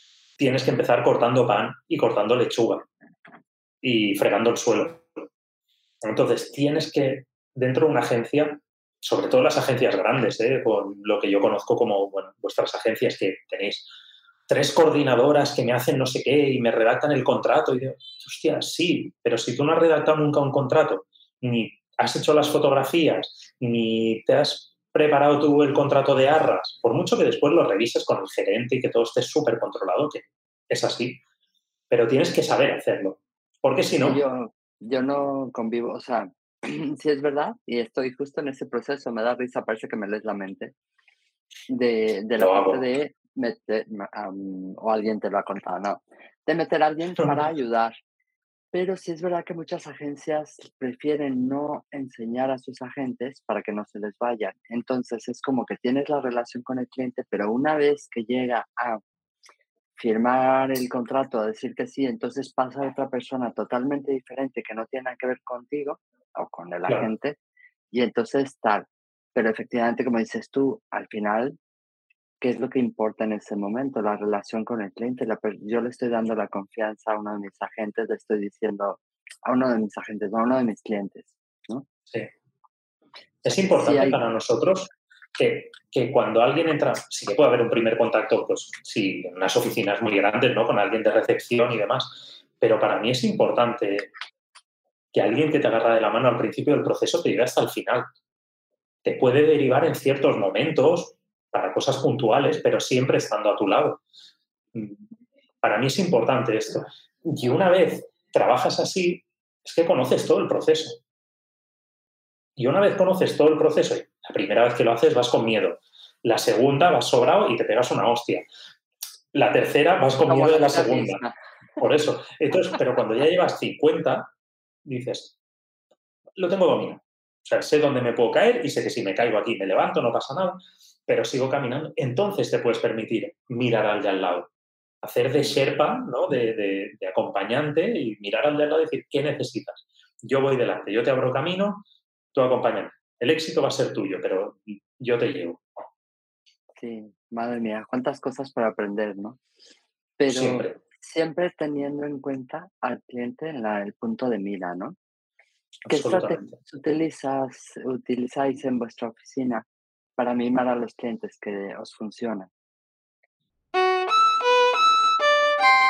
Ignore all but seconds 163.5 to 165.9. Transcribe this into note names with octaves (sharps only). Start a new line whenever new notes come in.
F#4
E6
B4
E6
D5
G5 C6